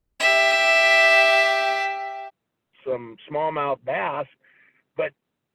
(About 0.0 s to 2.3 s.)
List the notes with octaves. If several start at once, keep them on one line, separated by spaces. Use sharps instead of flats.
G4 E5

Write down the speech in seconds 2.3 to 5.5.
some smallmouth bass, but